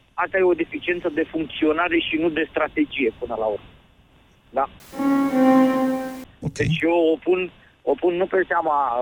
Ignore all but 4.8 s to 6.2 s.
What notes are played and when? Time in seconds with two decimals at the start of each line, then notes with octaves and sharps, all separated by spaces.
4.95 C#4
5.33 C4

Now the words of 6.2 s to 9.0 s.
Ok. Deci eu o pun, o pun nu pe seama